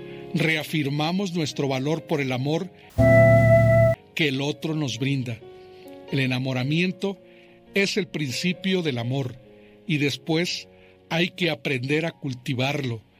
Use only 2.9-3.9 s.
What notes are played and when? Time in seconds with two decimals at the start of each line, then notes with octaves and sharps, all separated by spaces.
2.98 D1 A#2 C4 E5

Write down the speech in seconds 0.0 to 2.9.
Reafirmamos nuestro valor por el amor